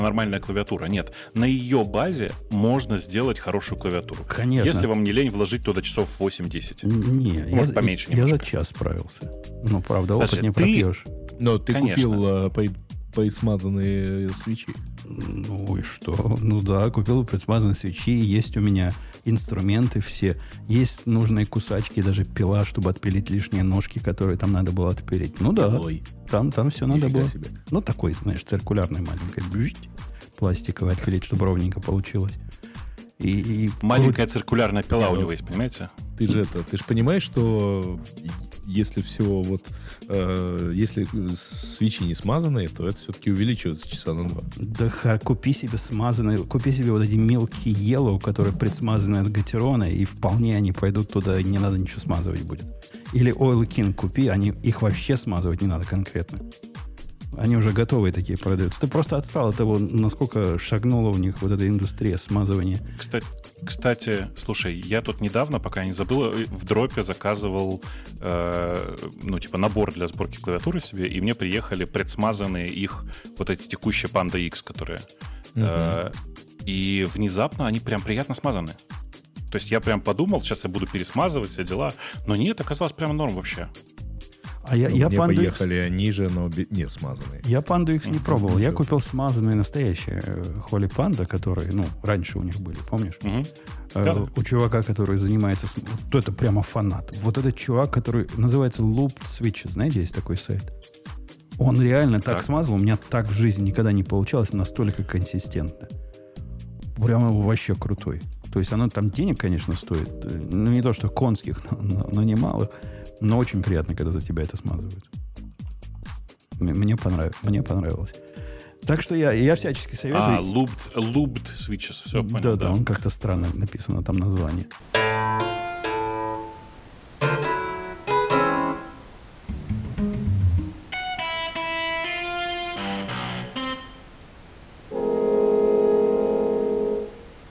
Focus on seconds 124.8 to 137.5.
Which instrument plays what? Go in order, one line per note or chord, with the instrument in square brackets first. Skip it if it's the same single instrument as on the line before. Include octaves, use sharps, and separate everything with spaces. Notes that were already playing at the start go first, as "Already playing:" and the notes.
[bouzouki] A2
F4
A2
D3 F3 A#3 F4
F#3 E4
G#4 A#4 B4
E3 G#3 C4 C#4
[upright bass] D2
A2
C3
G#3
C3
G2
F2
D#4
[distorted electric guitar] F#5
E4
E4
F4
G2
B1
C4
[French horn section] F3 G#3 A3 C4 G#4 A#4